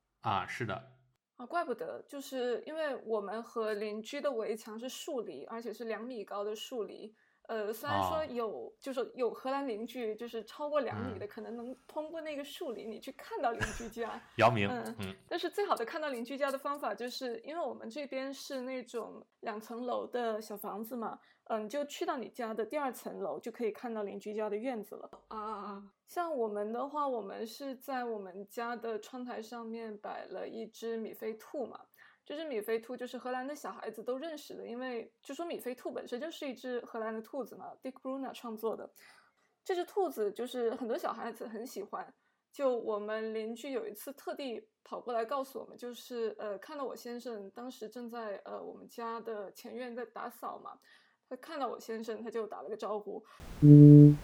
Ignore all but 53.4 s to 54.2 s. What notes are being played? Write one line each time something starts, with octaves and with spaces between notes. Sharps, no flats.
D3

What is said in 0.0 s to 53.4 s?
啊，是的。啊，怪不得，就是因为我们和邻居的围墙是竖篱，而且是两米高的竖篱。呃，虽然说哦有，就是有荷兰邻居，就是超过两米的，嗯可能能通过那个树林你去看到邻居家。姚明，嗯嗯但是最好的看到邻居家的方法，就是因为我们这边是那种两层楼的小房子嘛，嗯，你就去到你家的第二层楼，就可以看到邻居家的院子了。啊啊啊！像我们的话，我们是在我们家的窗台上面摆了一只米菲兔嘛。这只米菲兔就是荷兰的小孩子都认识的，因为就说米菲兔本身就是一只荷兰的兔子嘛，Dick Bruna 创作的。这只兔子就是很多小孩子很喜欢。就我们邻居有一次特地跑过来告诉我们，就是呃看到我先生当时正在呃我们家的前院在打扫嘛，他看到我先生，他就打了个招呼，